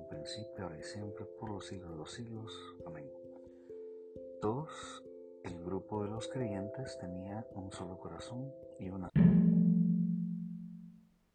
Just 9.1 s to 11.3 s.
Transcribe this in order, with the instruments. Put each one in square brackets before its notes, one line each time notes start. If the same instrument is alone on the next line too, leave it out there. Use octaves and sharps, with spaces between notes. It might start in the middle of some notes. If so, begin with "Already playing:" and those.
[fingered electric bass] E3 F3 G3 A3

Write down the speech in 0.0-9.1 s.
un principio, ahora y siempre, por los siglos de los siglos. Amén. Todos, el grupo de los creyentes tenía un solo corazón y una